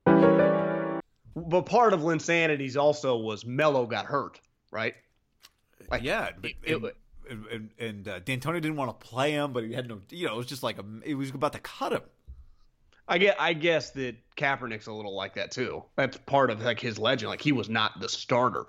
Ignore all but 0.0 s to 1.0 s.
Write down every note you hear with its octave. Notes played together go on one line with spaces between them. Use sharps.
E3 G3 C#4 E4 G4 B4
A#4 C#5
B4 D5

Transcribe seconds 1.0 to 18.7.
but part of Linsanity's also was Melo got hurt, right? Like, yeah, it, it, and, and uh, D'Antoni didn't want to play him, but he had no. You know, it was just like a, it was about to cut him. I get. I guess that Kaepernick's a little like that too. That's part of like his legend. Like he was not the starter.